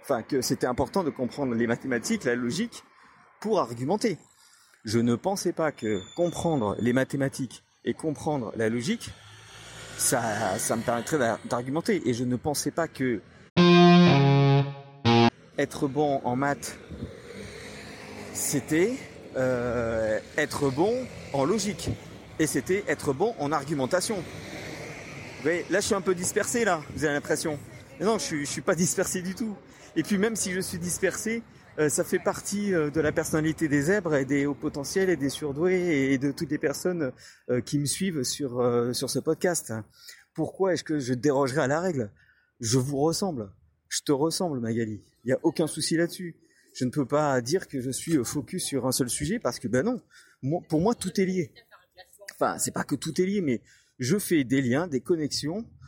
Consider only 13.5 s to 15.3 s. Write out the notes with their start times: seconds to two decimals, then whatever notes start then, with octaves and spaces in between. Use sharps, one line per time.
13.58 F3
14.07 C#3
15.05 A#2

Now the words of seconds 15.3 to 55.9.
être bon en maths, c'était euh, être bon en logique. Et c'était être bon en argumentation. Vous voyez, là je suis un peu dispersé là, vous avez l'impression. Non, je suis, je suis pas dispersé du tout. Et puis même si je suis dispersé, euh, ça fait partie euh, de la personnalité des zèbres et des hauts potentiels et des surdoués et de toutes les personnes euh, qui me suivent sur sur ce podcast. Pourquoi est-ce que je dérogerai à la règle? Je vous ressemble. Je te ressemble, Magali. Il n'y a aucun souci là-dessus. Je ne peux pas dire que je suis focus sur un seul sujet parce que ben non. pour moi, tout est lié. Enfin, c'est pas que tout est lié, mais je fais des liens, des connexions